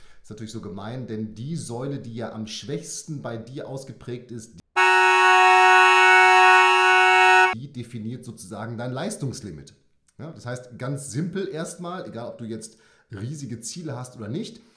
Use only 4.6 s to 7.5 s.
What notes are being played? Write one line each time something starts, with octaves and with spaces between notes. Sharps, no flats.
F#4 F#5 G#5 A#5 E6